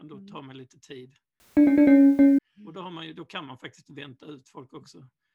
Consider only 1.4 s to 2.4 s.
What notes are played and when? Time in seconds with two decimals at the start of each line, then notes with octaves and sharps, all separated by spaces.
1.57 D4
1.67 C#4
1.78 D4
1.87 C#4
2.19 C#4